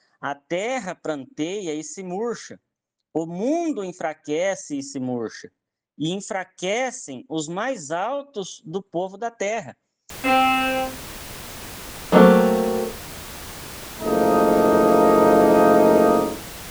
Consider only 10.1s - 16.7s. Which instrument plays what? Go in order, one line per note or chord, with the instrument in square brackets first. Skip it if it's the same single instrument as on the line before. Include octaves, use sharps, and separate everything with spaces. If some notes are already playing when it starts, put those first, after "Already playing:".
[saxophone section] C4
[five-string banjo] F#3 A3 A#3 C4
[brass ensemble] F#1 F3 A3 A#3 D#4